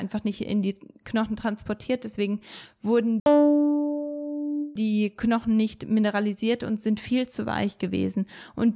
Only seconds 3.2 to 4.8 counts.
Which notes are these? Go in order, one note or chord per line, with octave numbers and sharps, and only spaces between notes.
D4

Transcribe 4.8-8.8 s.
die Knochen nicht mineralisiert und sind viel zu weich gewesen. Und